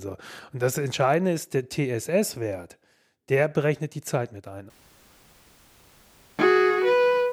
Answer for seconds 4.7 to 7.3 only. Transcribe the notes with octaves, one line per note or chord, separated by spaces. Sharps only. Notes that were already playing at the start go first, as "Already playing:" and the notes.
F#4 G#4
B4